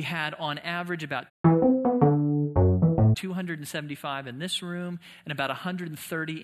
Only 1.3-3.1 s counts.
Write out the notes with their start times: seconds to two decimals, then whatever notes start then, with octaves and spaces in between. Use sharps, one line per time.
1.44 E3
1.62 C4
1.85 B3
2.01 D3
2.56 F#2
2.82 E3
2.98 A2